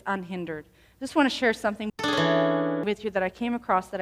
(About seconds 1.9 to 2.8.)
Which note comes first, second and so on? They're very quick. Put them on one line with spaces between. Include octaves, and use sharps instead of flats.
A4 D4 G#4 C#4 E3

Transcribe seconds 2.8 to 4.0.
with you that I came across that